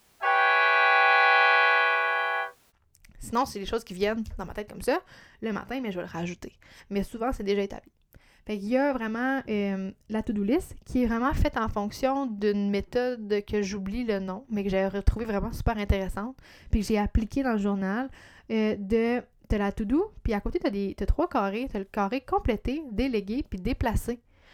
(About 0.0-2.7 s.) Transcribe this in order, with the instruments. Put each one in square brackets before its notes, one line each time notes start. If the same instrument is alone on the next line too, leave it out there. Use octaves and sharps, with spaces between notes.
[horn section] G4 B4 C#5 E5 G5 G#5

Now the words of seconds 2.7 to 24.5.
Sinon, c'est des choses qui viennent dans ma tête comme ça le matin, mais je vais le rajouter. Mais souvent, c'est déjà établi. Fait y a vraiment euh, la to-do list qui est vraiment faite en fonction d'une méthode que j'oublie le nom, mais que j'ai retrouvée vraiment super intéressante, puis que j'ai appliquée dans le journal euh, de la to-do, puis à côté, tu as, trois carrés. Tu as le carré complété, délégué, puis déplacé.